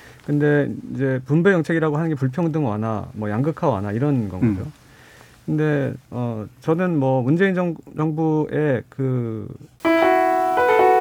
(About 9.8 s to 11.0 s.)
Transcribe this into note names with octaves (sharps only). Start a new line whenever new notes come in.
E4
F#4
B4
A4
F#4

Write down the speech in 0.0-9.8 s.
근데 이제 분배 정책이라고 하는 게 불평등 완화, 뭐 양극화 완화 이런 건 거죠. 음. 근데 어 저는 뭐 문재인 정, 정부의 그,